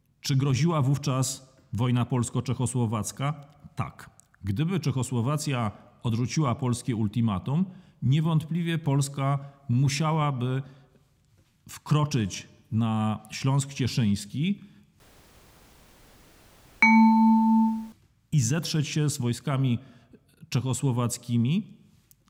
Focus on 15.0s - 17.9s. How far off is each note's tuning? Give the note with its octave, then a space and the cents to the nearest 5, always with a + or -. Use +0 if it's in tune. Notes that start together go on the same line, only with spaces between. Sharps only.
A3 +20